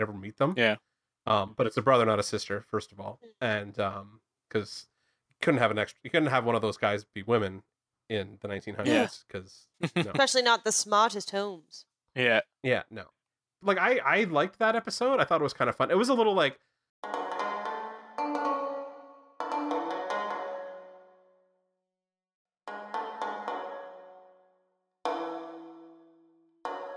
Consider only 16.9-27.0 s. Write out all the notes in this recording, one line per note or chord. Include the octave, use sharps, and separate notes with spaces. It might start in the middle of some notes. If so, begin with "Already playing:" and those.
G#3
F#3
F#3
G#3
A3
D4
D4
C#4
E4
D4
E3
F#3
G#3
F#3
G#3
A3
G#3
F#3
E3
F#3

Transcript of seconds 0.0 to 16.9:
never meet them. Yeah. Um, but it's a brother, not a sister, first of all, and um, because you couldn't have an extra, you couldn't have one of those guys be women in the 1900s because no. Especially not the smartest Holmes. Yeah, Yeah, no. Like I I liked that episode. I thought it was kind of fun. It was a little like